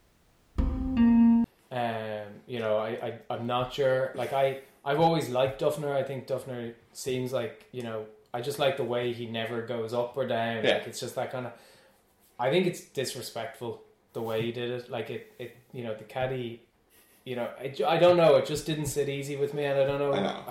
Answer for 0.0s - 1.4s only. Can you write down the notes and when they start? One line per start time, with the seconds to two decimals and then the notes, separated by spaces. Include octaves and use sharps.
0.58 C4
0.97 A#3